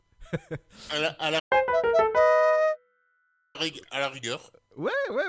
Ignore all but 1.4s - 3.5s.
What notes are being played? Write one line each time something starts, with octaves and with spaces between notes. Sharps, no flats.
C5 G#5
B4
E5
A#4
E5
A4
B4 D#5